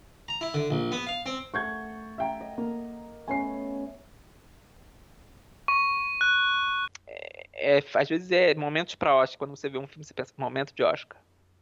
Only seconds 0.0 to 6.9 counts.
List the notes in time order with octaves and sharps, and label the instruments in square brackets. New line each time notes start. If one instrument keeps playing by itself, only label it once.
[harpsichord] A#5
E4
D3
A#1
B3
F5
C4
[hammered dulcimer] A3 F#5 A5 [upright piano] C#6 G6 G#6
[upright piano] E5 G5 A#5
[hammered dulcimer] D#5
[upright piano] A#3 [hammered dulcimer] A#5
[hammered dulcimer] A3 B3 C#4 [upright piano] G#5 C7
[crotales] C#6
F#6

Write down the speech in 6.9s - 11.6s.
é, é, às vezes é momentos pra Oscar. Quando você vê um filme, você pensa momento de Oscar.